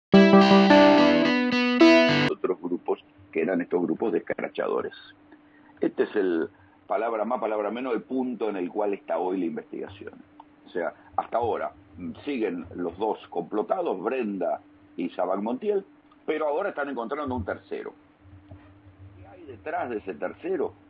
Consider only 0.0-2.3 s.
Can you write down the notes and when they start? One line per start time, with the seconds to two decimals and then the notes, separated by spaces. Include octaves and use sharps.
0.14 G3 E4
0.33 G3
0.41 G4
0.51 G3
0.70 D4 E4
0.98 B3
1.25 B3
1.52 B3
1.80 B3 E4
2.09 D3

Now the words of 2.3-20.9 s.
otros grupos, que eran estos grupos de escarachadores. Este es el, palabra más, palabra menos, el punto en el cual está hoy la investigación. O sea, hasta ahora siguen los dos complotados, Brenda y Sabac Montiel, pero ahora están encontrando un tercero. ¿Qué hay detrás de ese tercero?